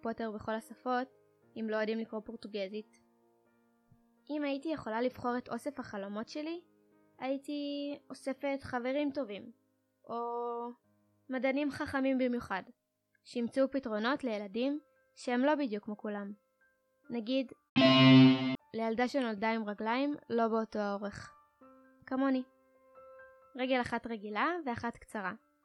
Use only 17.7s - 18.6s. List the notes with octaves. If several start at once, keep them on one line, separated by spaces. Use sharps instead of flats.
C4 E5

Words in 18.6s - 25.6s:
לילדה שנולדה עם רגליים לא באותו האורך. כמוני. רגל אחת רגילה ואחת קצרה,